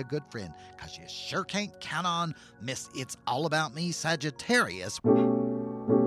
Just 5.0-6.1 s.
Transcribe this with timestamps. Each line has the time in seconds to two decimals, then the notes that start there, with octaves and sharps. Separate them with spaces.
5.04 B2 A3 C#4 G4
5.87 B2 A3 C#4 G4